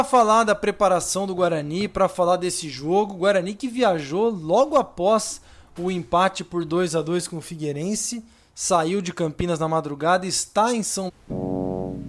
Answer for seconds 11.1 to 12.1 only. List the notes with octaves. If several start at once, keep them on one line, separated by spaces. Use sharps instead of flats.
A#1 F#2 C#3 G#3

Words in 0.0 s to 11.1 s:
falar da preparação do Guarani, para falar desse jogo, Guarani que viajou logo após o empate por 2 a 2 com o Figueirense, saiu de Campinas na madrugada, está em São